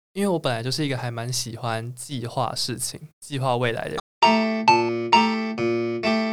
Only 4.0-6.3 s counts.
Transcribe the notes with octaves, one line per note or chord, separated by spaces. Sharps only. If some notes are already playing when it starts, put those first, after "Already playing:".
A3 E4 G4 A#5
A#2 A5
A3 E4 G4 A#5
A#2
A3 E4 G4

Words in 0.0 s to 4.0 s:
因为我本来就是一个还蛮喜欢计划事情、计划未来的人。